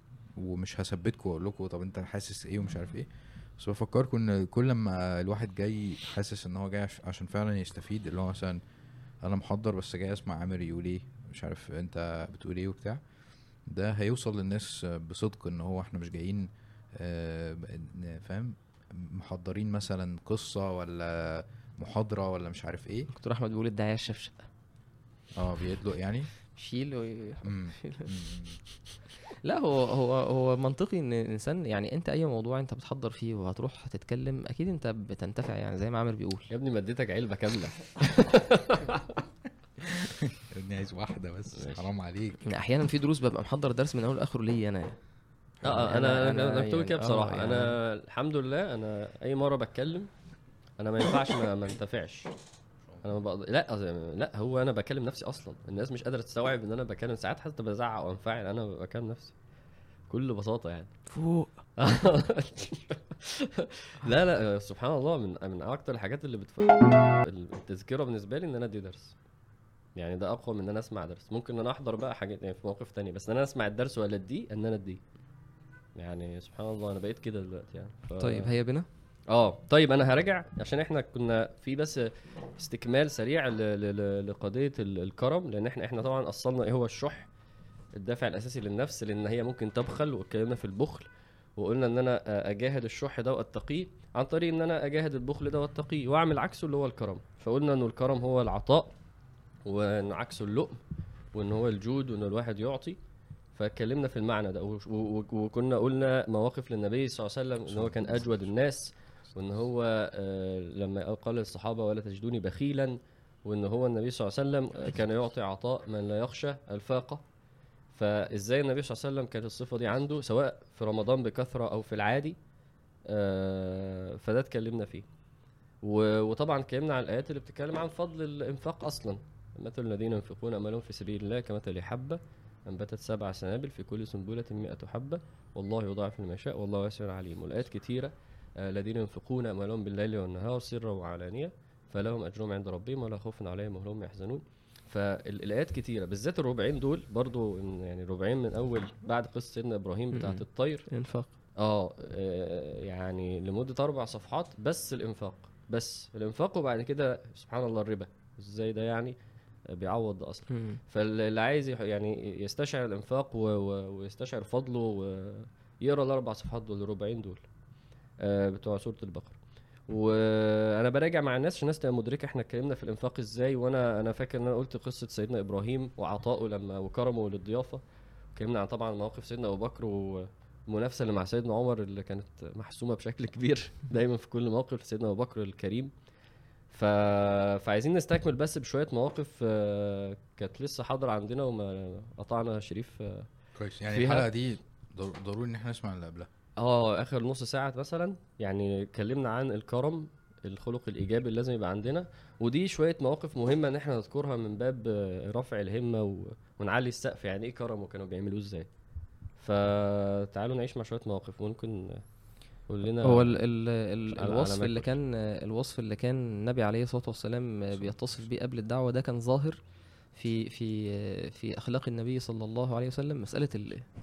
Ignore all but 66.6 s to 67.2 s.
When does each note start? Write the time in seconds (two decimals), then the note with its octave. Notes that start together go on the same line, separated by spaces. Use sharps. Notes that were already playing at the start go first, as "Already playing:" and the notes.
Already playing: G#3
66.69 F5
66.81 B2
66.92 E5